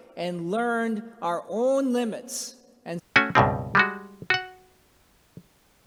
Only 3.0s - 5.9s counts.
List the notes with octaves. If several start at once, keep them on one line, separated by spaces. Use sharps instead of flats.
A3 C#4 F#4 G#5
C#2 G2 B2 C4
G3 G#3 F#4
F#4 F#5